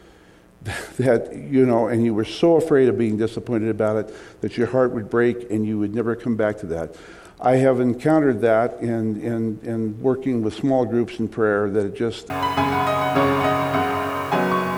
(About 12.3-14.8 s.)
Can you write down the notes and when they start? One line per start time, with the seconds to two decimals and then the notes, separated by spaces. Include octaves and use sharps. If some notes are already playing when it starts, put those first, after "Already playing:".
Already playing: G#1 F#2 C#3 F#5 G#5
12.43 B5
12.57 G#1 F#2 C#3 G#5
12.72 F#5
12.87 D#5
13.01 F#5
13.15 G#1 F#2 C#3 C#5
13.40 F#5
13.44 D#5
13.73 G#1 F#2 C#3 F#5
14.32 F#1 F#2 F#3 B3 D#4 G#5
14.51 C#6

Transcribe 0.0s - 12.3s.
that, you know, and you were so afraid of being disappointed about it that your heart would break and you would never come back to that? I have encountered that in, in, in working with small groups in prayer that just,